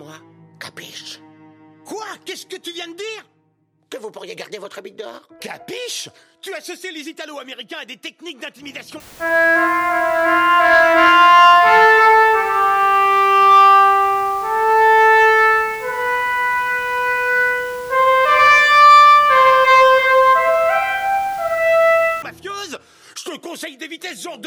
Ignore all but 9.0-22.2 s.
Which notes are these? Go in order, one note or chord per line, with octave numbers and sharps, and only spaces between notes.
E4
F4
E4
F4
E4
F4
A4
A4
G4
A4
B4
C5
D5
C5
C5
C5
E5
G5
E5